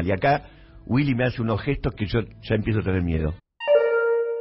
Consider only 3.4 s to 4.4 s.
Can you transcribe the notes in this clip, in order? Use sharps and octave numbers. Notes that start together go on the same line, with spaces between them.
A#5
D5
A#4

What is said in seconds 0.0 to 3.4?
Y acá Willy me hace unos gestos que yo ya empiezo a tener miedo.